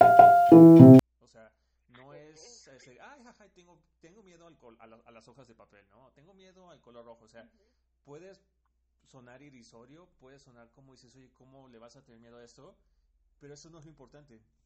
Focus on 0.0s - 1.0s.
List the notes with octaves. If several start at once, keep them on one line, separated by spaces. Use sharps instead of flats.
F5
F5
E3
C3